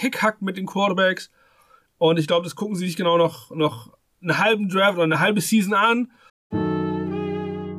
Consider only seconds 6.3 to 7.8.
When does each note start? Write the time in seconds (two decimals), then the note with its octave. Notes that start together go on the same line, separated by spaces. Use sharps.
6.52 F#2 D#3 F#3 A4
7.10 G#4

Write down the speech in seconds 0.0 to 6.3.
Hickhack mit den Quarterbacks. Und ich glaube, das gucken sie sich genau noch, noch einen halben Draft oder eine halbe Season an